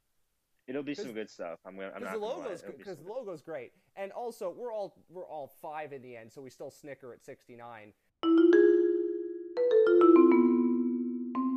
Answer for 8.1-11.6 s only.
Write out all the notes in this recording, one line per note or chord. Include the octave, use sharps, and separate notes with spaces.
E4
F4
G#4
B4
A4
F4
E4
C4
B3
C4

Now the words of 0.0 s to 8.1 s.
It'll be some good stuff. I'm gonna. I'm Because not the logo's because the logo's great, and also we're all we're all five in the end, so we still snicker at sixty nine,